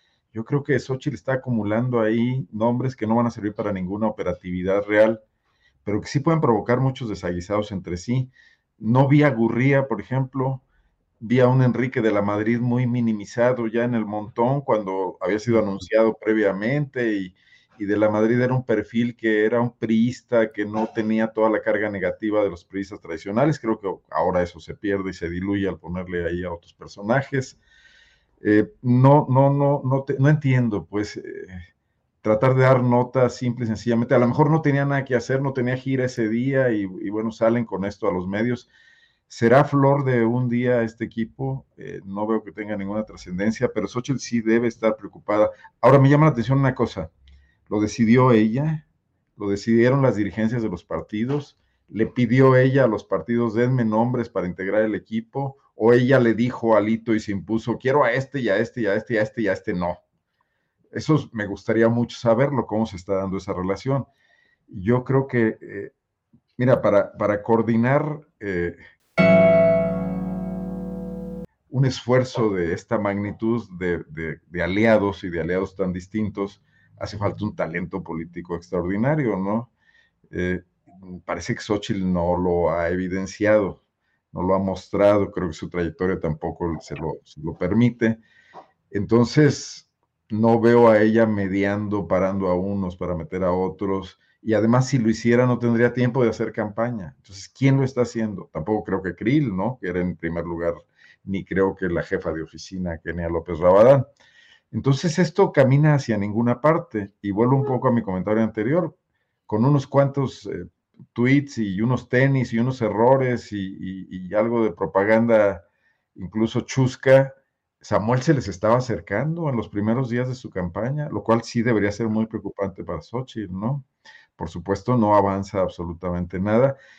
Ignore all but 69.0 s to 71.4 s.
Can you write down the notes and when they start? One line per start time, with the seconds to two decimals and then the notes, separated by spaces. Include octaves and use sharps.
69.18 A1 F#3 C#4 E5 C#7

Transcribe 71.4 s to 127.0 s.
un esfuerzo de esta magnitud de, de, aliados y de aliados tan distintos, hace falta un talento político extraordinario, ¿no? Eh, parece que Xochitl no lo ha evidenciado, no lo ha mostrado, creo que su trayectoria tampoco se lo permite. Entonces, no veo a ella mediando, parando a unos para meter a otros. Y además, si lo hiciera, no tendría tiempo de hacer campaña. Entonces, ¿quién lo está haciendo? Tampoco creo que Krill, ¿no? Que era en primer lugar, ni creo que la jefa de oficina, Kenia López Rabadán. Entonces, esto camina hacia ninguna parte. Y vuelvo un poco a mi comentario anterior, con unos cuantos eh, tweets y unos tenis y unos errores y, algo de propaganda, incluso chusca, Samuel se les estaba acercando en los primeros días de su campaña, lo cual sí debería ser muy preocupante para Xochitl, ¿no? Por supuesto, no avanza absolutamente nada,